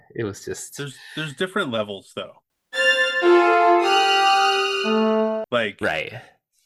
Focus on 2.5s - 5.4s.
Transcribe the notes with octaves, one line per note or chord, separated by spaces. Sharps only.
C5 F6 A6
F4 G#4 A4
G4 D#6 F6 F#6
A3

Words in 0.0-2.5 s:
It was just there's there's different levels though.